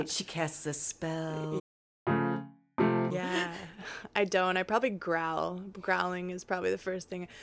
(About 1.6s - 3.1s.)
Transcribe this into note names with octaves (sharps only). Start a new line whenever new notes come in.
C#3 F3 A3
C3 F3 A3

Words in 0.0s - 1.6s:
out- She casts a spell.